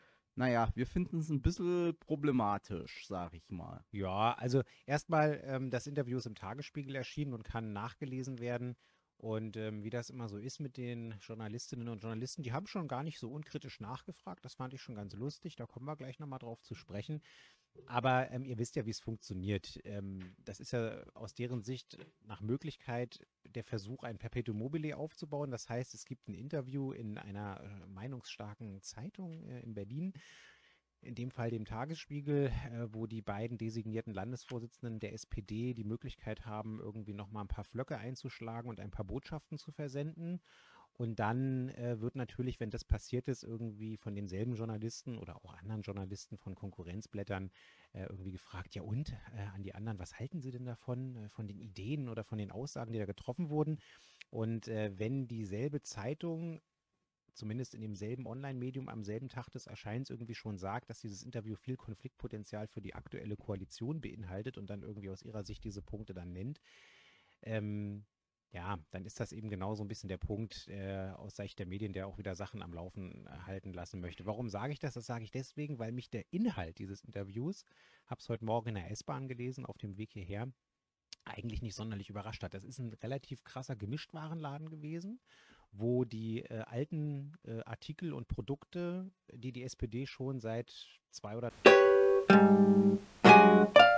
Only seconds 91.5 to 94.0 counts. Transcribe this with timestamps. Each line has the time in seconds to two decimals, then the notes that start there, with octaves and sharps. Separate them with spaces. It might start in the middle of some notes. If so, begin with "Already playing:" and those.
91.66 G4 B4 C#5
92.30 G#2 G3
93.25 G2 F#3 G#3 F#4 G4 G#5
93.76 D5 F5